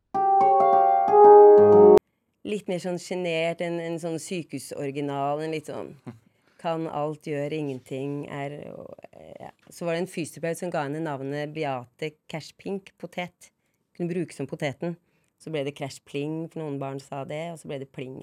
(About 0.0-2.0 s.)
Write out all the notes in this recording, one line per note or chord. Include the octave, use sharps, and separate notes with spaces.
G4
C#5
F5
G4
G#4
D#4
G#2
F#3